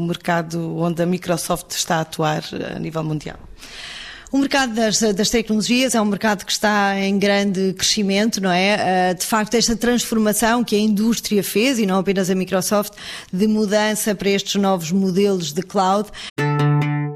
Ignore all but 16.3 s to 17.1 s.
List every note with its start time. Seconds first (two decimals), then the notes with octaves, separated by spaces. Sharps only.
16.38 D3 A4
16.59 D3
16.82 D3